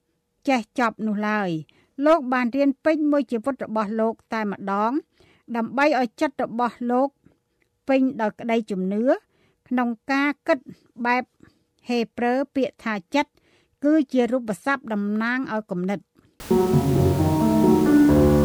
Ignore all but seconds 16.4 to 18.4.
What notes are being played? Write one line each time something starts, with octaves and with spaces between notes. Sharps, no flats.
F#3
C#3
F#2
D#3
A3
F#3
D4
D2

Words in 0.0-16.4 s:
ចេះចប់នោះឡើយលោកបានរៀនពេញមួយជីវិតរបស់លោកតែម្ដងដើម្បីឲ្យចិត្តរបស់លោកពេញដោយក្តីជំនឿក្នុងការគិតបែបហេប្រឺពាក្យថាចិត្តគឺជារូបស័ព្ទតំណាងឲ្យគំនិត